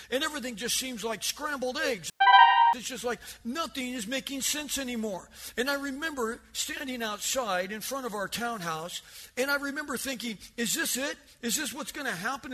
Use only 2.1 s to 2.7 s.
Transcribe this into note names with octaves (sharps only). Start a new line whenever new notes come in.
G5
B5
G5
A#5